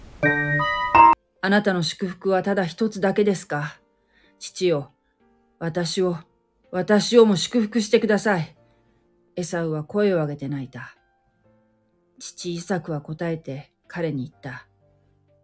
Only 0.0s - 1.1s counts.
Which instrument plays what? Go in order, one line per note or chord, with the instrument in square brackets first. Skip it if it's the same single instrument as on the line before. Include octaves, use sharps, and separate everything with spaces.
[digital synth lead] D3 [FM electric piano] D5 A#6 [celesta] G6 D7
[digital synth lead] B5 [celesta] D#6
[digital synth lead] E4 [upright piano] A#5 C6 E7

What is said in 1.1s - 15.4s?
あなたの祝福はただ一つだけですか。父よ、私を、私をも祝福してください。エサウは声を上げて泣いた。父イサクは答えて彼に言った。